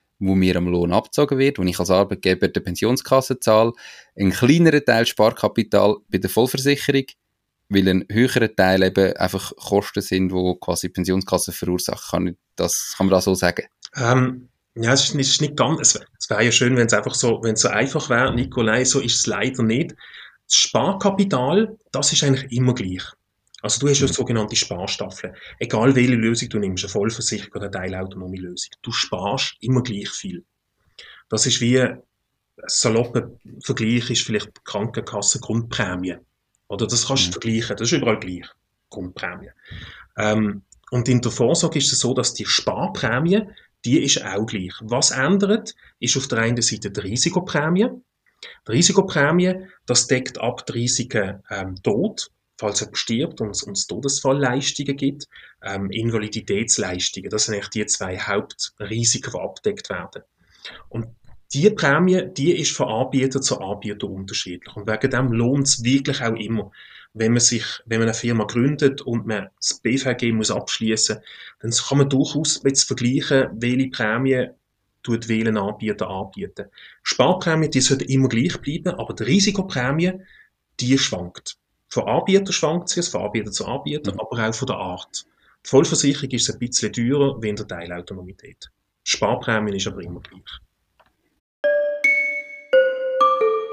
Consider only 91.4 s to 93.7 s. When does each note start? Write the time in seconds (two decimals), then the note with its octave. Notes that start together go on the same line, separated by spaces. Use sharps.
91.64 D5
92.04 C#7
92.73 C5
93.21 D6
93.41 A4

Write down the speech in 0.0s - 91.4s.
wo mir am Lohn abgezogen wird, wo ich als Arbeitgeber der Pensionskasse zahle, ein kleinerer Teil Sparkapital bei der Vollversicherung, weil ein höherer Teil eben einfach Kosten sind, wo quasi Pensionskasse verursacht. Kann, das, kann man das so sagen? Ähm, ja, es ist, es ist nicht ganz, es, es wäre ja schön, wenn es einfach so, wenn es so einfach wäre, Nikolai, so ist es leider nicht. Das Sparkapital, das ist eigentlich immer gleich. Also du hast ja mhm. sogenannte Sparstaffeln. Egal welche Lösung du nimmst, eine Vollversicherung oder eine teilautonome Lösung. Du sparst immer gleich viel. Das ist wie ein salopper Vergleich ist vielleicht Krankenkasse Grundprämie. Oder das kannst du mhm. vergleichen. Das ist überall gleich. Grundprämie. Ähm, und in der Vorsorge ist es so, dass die Sparprämie die ist auch gleich. Was ändert, ist auf der einen Seite die Risikoprämie. Die Risikoprämie, das deckt ab die Risiken ähm, Tod, falls er stirbt und, es Todesfallleistungen gibt, ähm, Invaliditätsleistungen. Das sind eigentlich die zwei Hauptrisiken, die abdeckt werden. Und die Prämie, die ist von Anbieter zu Anbieter unterschiedlich. Und wegen dem lohnt es wirklich auch immer wenn man sich, wenn man eine Firma gründet und man das BVG muss abschließen, dann kann man durchaus jetzt vergleichen, welche Prämie tut welchen Anbieter anbieten. Sparprämie, die sollte immer gleich bleiben, aber die Risikoprämie, die schwankt. Von Anbieter schwankt sie, von Anbieter zu Anbieter, mhm. aber auch von der Art. Die Vollversicherung ist ein bisschen teurer wie in der Teilautonomität. Sparprämie ist aber immer gleich.